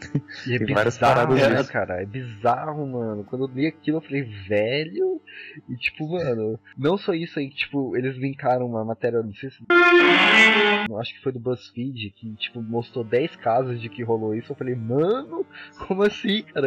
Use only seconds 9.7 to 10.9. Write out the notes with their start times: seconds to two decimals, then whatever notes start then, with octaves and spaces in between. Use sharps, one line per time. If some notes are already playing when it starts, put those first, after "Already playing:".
Already playing: F4
10.00 D3
10.07 F3
10.15 F#3
10.22 G#3
10.30 A3
10.54 G#3